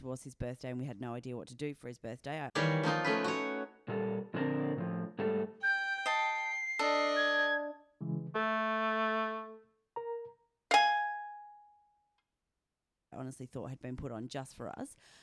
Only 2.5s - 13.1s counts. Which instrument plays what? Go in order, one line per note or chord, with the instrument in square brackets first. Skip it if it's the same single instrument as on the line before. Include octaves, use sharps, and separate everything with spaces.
[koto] D#3 E3 G3 A#3 C#5 D5
F3 A#3 D#4 F4
A3 C#4 B4
F#4 C#5
[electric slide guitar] A#2 G3 A4
A#2 D3 F3 C4 D4 A#4
A2 D#3 F3
G#2 G3 A3 A4
[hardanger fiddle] G5 [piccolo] G6
[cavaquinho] D#5 A5 [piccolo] C7
[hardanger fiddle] D4 D#5 [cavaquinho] A4
[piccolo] G#6
[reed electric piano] C#3 E3 G#3
[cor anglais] A3 [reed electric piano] A4
[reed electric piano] A#4 A#5
[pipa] F5 G#5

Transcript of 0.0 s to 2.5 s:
was his birthday and we had no idea what to do for his birthday i